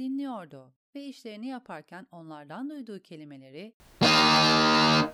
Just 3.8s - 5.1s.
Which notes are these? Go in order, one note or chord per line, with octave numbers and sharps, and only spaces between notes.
A#3 D#4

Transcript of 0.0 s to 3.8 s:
dinliyordu ve işlerini yaparken onlardan duyduğu kelimeleri